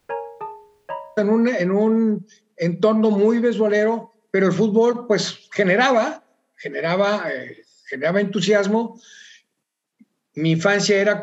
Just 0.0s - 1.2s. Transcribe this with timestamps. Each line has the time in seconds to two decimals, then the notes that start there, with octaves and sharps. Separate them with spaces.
0.09 A#4 C#5 G#5 A#5
0.41 G#4 A5
0.89 C#5 D#5 A#5 B5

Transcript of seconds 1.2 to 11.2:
en un, en un entorno muy beisbolero, pero el fútbol pues generaba, generaba, eh, generaba entusiasmo mi infancia era